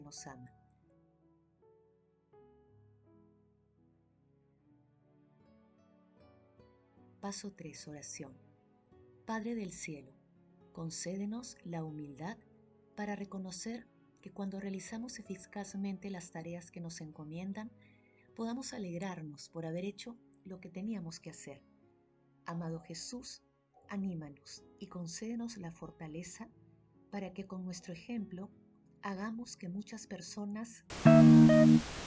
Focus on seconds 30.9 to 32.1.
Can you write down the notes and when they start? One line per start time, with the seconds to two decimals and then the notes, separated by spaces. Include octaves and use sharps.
31.05 D#3 A#3 D#4 E5
31.49 D#5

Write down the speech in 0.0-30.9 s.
nos aman. Paso 3. Oración. Padre del Cielo, concédenos la humildad para reconocer que cuando realizamos eficazmente las tareas que nos encomiendan, podamos alegrarnos por haber hecho lo que teníamos que hacer. Amado Jesús, anímanos y concédenos la fortaleza para que con nuestro ejemplo hagamos que muchas personas